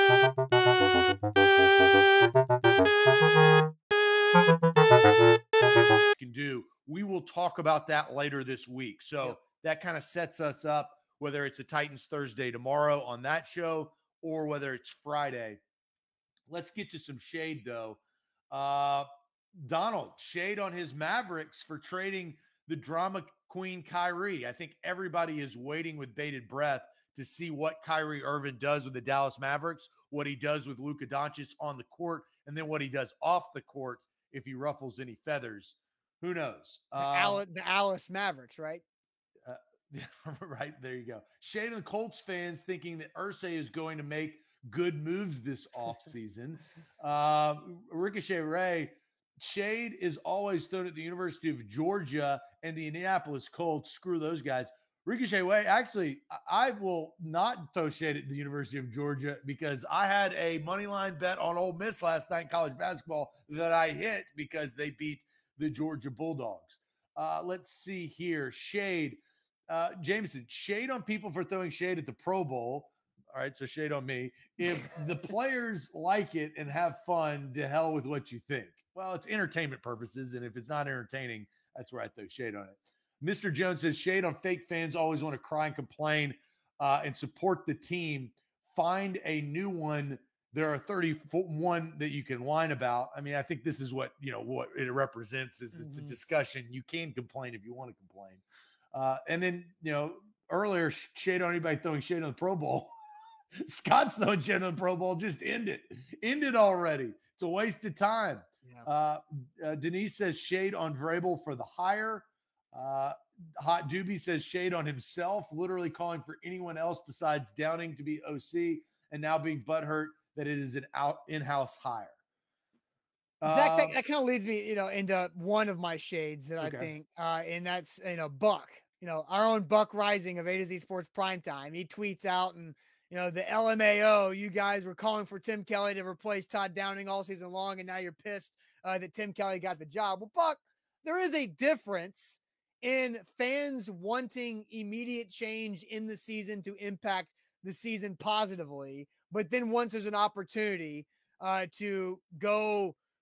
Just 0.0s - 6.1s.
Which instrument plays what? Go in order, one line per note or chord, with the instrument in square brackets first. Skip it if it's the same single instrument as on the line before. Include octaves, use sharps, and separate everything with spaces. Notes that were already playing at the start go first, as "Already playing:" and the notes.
Already playing: [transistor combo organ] G4
[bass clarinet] B2
C3
C3
[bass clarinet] B2 [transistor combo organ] F#4
[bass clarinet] B2
G2
F2
G2
G#2
[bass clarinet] G2 [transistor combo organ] G4
[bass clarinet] F#2
F#2
G2
A#2
C3
B2
[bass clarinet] A#2 [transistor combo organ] G4
[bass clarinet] F#2
[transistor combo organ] G#4
[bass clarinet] C3
D#3
D#3
[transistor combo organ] G#4
[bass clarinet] F3
E3
E3
[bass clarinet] D#3 [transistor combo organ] A4
[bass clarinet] B2
G#2
A#2
[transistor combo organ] A4
[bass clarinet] B2 [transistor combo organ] G#4
[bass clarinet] A#2
A2